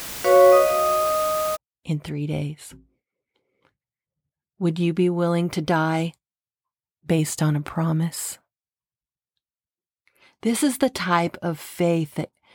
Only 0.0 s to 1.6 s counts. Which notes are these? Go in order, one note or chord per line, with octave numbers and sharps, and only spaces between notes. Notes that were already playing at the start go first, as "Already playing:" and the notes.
F#4 B4 C#5 F5 C#6
D#5 D#6